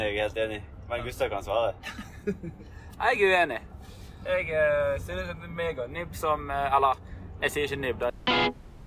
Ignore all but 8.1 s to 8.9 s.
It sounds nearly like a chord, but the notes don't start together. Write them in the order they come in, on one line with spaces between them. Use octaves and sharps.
B3 F4 G#4